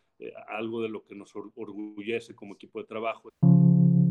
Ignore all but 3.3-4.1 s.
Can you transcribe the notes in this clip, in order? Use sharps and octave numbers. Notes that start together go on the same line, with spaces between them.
C#3 F3